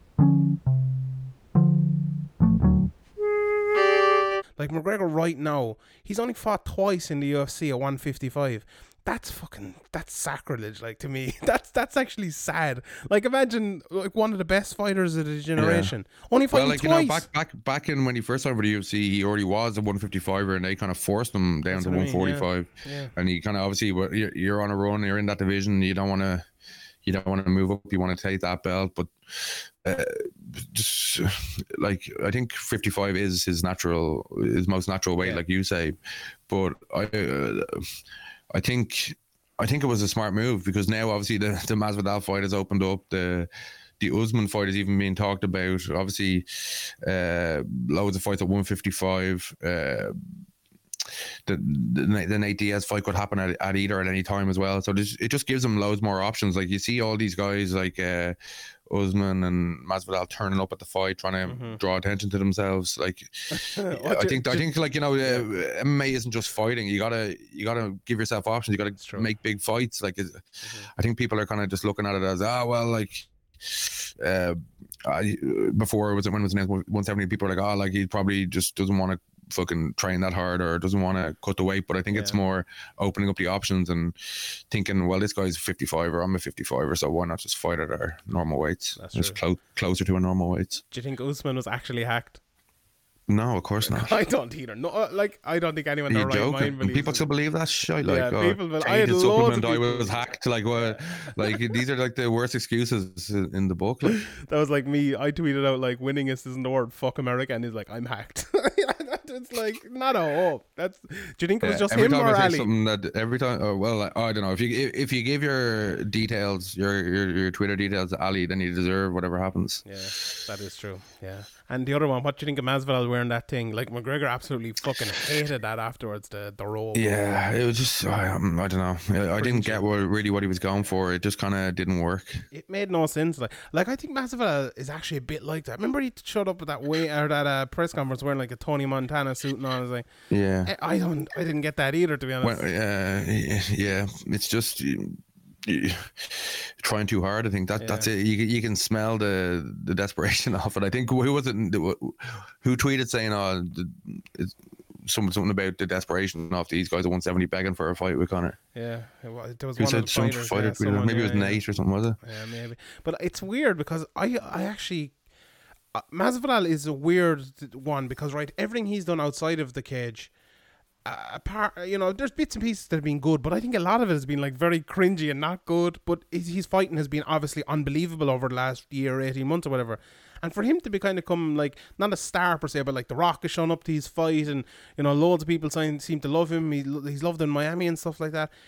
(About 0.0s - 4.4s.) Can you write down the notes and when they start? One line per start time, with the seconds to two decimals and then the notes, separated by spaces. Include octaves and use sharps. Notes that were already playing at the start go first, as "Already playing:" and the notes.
0.19 D3 F3 B3 C#4
0.66 C3
1.55 D3 F3
2.40 A1 F3 A3
2.60 D#1 D2 F#3
3.18 G#4
3.75 G4 D5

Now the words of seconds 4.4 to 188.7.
Like McGregor right now, he's only fought twice in the UFC at 155. That's fucking that's sacrilege like to me. That's that's actually sad. Like imagine like one of the best fighters of the generation. Only fighting Well, like twice. you know, back back back in when he first started for the UFC, he already was a 155er, and they kind of forced him down That's to what I mean, 145. yeah. And he kind of obviously, you're on a run, you're in that division, you don't want to, you don't want to move up, you want to take that belt, but uh, just like I think 55 is his natural, his most natural weight, Yeah. like you say. But I, uh, I think. I think it was a smart move because now obviously the, the Masvidal fight has opened up. The the Usman fight is even being talked about. Obviously, uh, loads of fights at 155. Uh, the, the the Nate Diaz fight could happen at, at either at any time as well. So this, it just gives them loads more options. Like you see all these guys like uh, Usman and Masvidal turning up at the fight, trying to Mm-hmm. draw attention to themselves. Like I think I think like you know uh, MMA isn't just fighting. You gotta you gotta give yourself options. You gotta. Mm-hmm. make big fights. Like it's- I think people are kind of just looking at it as ah well like. Uh, I, before was it when it was announced 170 people are like oh like he probably just doesn't want to fucking trying that hard or doesn't want to cut the weight. But I think it's more opening up the options and thinking, well, this guy's 55 or I'm a 55 or so why not just fight at our normal weights? That's just clo- closer to our normal weights. Do you think Usman was actually hacked? No, of course not. I don't either. No, uh, like I don't think anyone in You're right joking. mind And believes people still believe that shit. Like, Yeah, oh, people will- I had loads of supplement, I people- was hacked. Like, what? Like, these are like the worst excuses in in the book. Like, That was like me. I tweeted out like "winningest isn't the word." Fuck America, and he's like, "I'm hacked." it's like not a hope. That's. Do you think it was Yeah, just every him time or I say Ali? something that every time, oh, well, I, I don't know if you if, if you give your details, your, your your Twitter details to Ali, then you deserve whatever happens. Yeah, that is true. Yeah, and the other one. What do you think of Masvidal wearing that thing? Like McGregor absolutely fucking hated that afterwards. The the robe. Yeah, it was just I, um, I don't know. I, I didn't get what really what he was going for. It just kind of didn't work. It made no sense. Like, like I think Masvidal is actually a bit like that. Remember he showed up at that way or that uh, press conference wearing like a Tony Montana suit and all. I was like, Yeah. I I don't, I didn't get that either. To be honest. Well, uh, yeah, it's just trying too hard. I think that that's it. You, you can smell the the desperation of it. I think who was it? Who tweeted saying, "Oh, it's something something about the desperation of these guys at 170 begging for a fight with Conor." yeah, it there was Who one said some fighters, fighter yeah, tweeted it? someone, Maybe it was yeah, yeah. Nate or something, was it? Yeah, maybe. But it's weird because I I actually uh, Masvidal is a weird one because right everything he's done outside of the cage. Uh, apart, you know, there's bits and pieces that have been good, but I think a lot of it has been like very cringy and not good. But his, his fighting has been obviously unbelievable over the last year, eighteen months or whatever. And for him to be kind of come like not a star per se, but like The Rock has shown up to his fight, and you know, loads of people seem, seem to love him. He, he's loved in Miami and stuff like that.